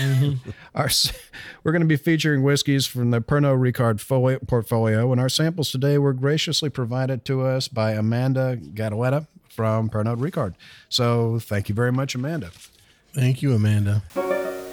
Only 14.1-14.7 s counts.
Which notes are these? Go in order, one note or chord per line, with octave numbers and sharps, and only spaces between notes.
C#4 F#4 A#4 C#5
D5
D#5